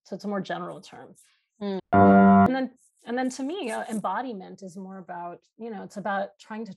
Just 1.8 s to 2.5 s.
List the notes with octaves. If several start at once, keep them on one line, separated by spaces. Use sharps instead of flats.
G2 F5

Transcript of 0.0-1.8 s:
So, it's a more general term. Mm.